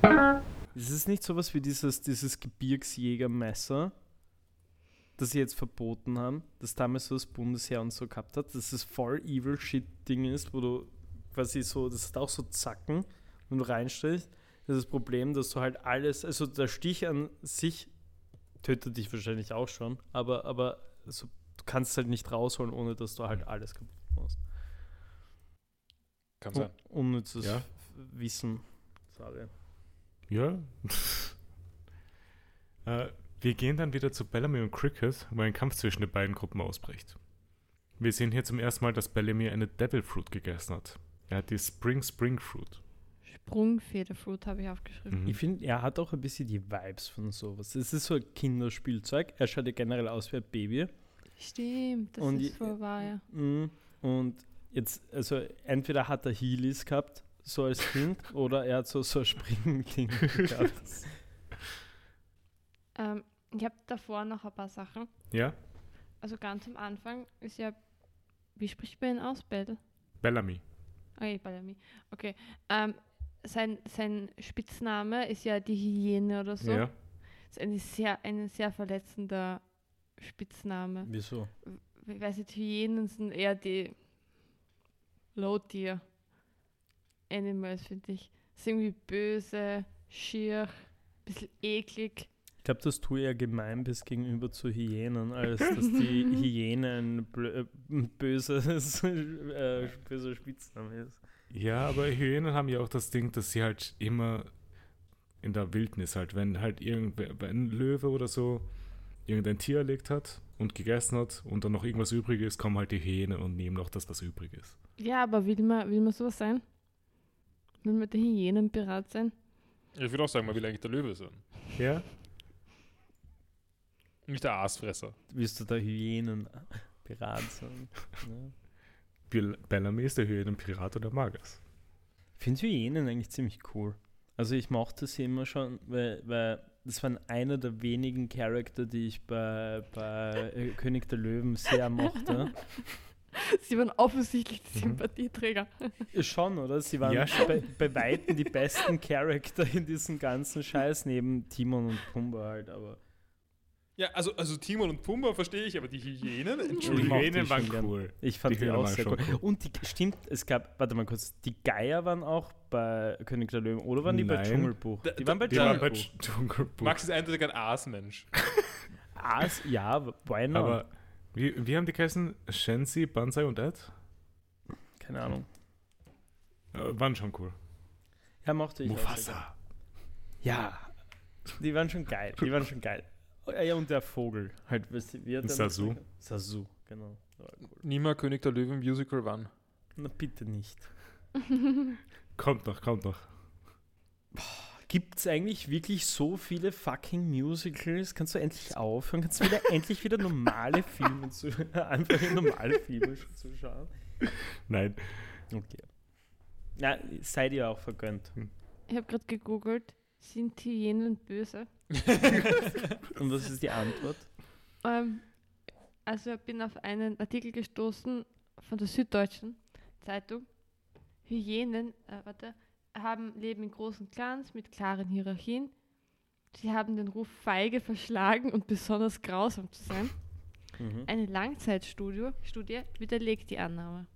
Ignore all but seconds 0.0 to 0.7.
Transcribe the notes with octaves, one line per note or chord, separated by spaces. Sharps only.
G#3
D#4
C#4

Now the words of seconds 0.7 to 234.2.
Es ist nicht sowas wie dieses, dieses Gebirgsjägermesser, das sie jetzt verboten haben, das damals so das Bundesheer und so gehabt hat, dass es voll evil shit Ding ist, wo du quasi so, das hat auch so Zacken, wenn du reinstrichst. Das ist das Problem, dass du halt alles, also der Stich an sich tötet dich wahrscheinlich auch schon, aber, aber also, du kannst es halt nicht rausholen, ohne dass du halt alles kaputt machst. Kann sein. Unnützes Ja. Wissen. Sorry. Ja. äh, wir gehen dann wieder zu Bellamy und Cricket, wo ein Kampf zwischen den beiden Gruppen ausbricht. Wir sehen hier zum ersten Mal, dass Bellamy eine Devil Fruit gegessen hat. Er hat die Spring Spring Fruit. Sprungfederfruit habe ich aufgeschrieben. Mhm. Ich finde, er hat auch ein bisschen die Vibes von sowas. Es ist so ein Kinderspielzeug. Er schaut ja generell aus wie ein Baby. Stimmt, das Und ist voll wahr, ja. Mhm. Und jetzt, also entweder hat er Heelys gehabt, so als Kind, oder er hat so, so ein Springding gehabt. Ähm, ich habe davor noch ein paar Sachen. Ja? Also ganz am Anfang ist ja, wie spricht man ihn aus, Bell? Bellamy. Okay, Bellamy. Okay. Ähm, sein, sein Spitzname ist ja die Hyäne oder so. Ja. Das ist ein sehr, ein sehr verletzender Spitzname. Wieso? Ich weiß nicht, Hyänen sind eher die Low-Tier Animals, finde ich. Sind irgendwie böse, schier, bisschen eklig. Ich glaube, dass du eher gemein bist gegenüber zu Hyänen, als dass die Hyäne ein äh, böses, äh, böser Spitzname ist. Ja, aber Hyänen haben ja auch das Ding, dass sie halt immer in der Wildnis halt, wenn halt irgendwer, wenn ein Löwe oder so irgendein Tier erlegt hat und gegessen hat und dann noch irgendwas übrig ist, kommen halt die Hyänen und nehmen noch das, was übrig ist. Ja, aber will man, will man sowas sein? Will man der Hyänenpirat sein? Ich würde auch sagen, man will eigentlich der Löwe sein. Ja? Nicht der Aasfresser. Wirst du der Hyänenpirat sein? Bill Bellamy ist der Hyänenpirat oder mag es. Ich finde Hyänen eigentlich ziemlich cool. Also ich mochte sie immer schon, weil, weil das waren einer der wenigen Charakter, die ich bei, bei äh, König der Löwen sehr mochte. Sie waren offensichtlich die Mhm. Sympathieträger. Schon, oder? Sie waren Ja, schon. bei, bei Weitem die besten Charakter in diesem ganzen Scheiß, neben Timon und Pumba halt, aber Ja, also, also Timon und Pumba verstehe ich, aber die Hyänen, Die Entschuldigung. mochte Hyänen ich waren gern. cool. ich fand Die die, auch sehr schon cool. cool. Und die, stimmt, es gab, warte mal kurz, die Geier waren auch bei König der Löwen, oder waren die bei Nein. Dschungelbuch? Da- Die waren bei Die waren bei Dschungelbuch. Dschungelbuch. Max ist eindeutig ein Aasmensch. Aas, ja, why not? Aber wie, wie haben die geheißen? Shensi, Banzai und Ed? Keine Ahnung. Äh, waren schon cool. Ja, mochte ich. Mufasa. Ja, die waren schon geil. Die waren schon geil. Oh, Ja, und der Vogel. Halt, wie hat Sasu. Sasu, genau. Cool. Niemand König der Löwen Musical wann? Na bitte nicht. Kommt noch, kommt noch. Gibt es eigentlich wirklich so viele fucking Musicals? Kannst du endlich aufhören? Kannst du wieder endlich wieder normale Filme zu einfach in normale Filme zu schauen? Nein. Okay. Na, sei dir auch vergönnt. Ich habe gerade gegoogelt, sind Hyänen böse? Und was ist die Antwort? Ähm, also ich bin auf einen Artikel gestoßen von der Süddeutschen Zeitung. Hyänen, äh, warte, haben, leben in großen Clans mit klaren Hierarchien. Sie haben den Ruf feige, verschlagen und besonders grausam zu sein. Mhm. Eine Langzeitstudie Studie widerlegt die Annahme.